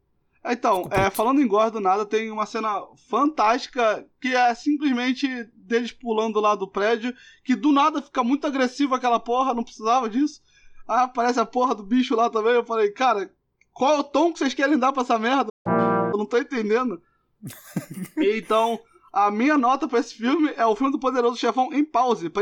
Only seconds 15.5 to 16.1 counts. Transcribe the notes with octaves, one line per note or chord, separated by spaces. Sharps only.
A#2 F3 G3 A#3 E4 A#4